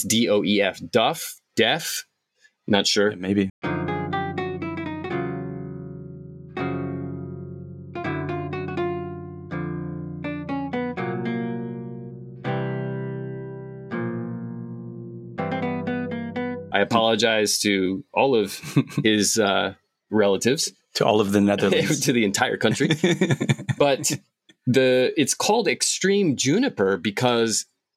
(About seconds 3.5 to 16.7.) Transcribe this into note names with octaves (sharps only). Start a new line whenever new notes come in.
F#2 D3 F3 D#4
G#4
G4
F#4
E4
E4
D#4
F#4
E2 C#3 F#3 F4
F#2 C#3 F3 F#4
F4
F#2 D3 F#3 E4
F4
F#4
F#4
F4
F2 D3 F3
D4
C#4
B3
C2 A#2 F#3 A#3
A#3
C2 C3 E3 G3 B3
B1 A#2 F3
G2 E3 G3 C4
C4
B3
B3
A#3
B3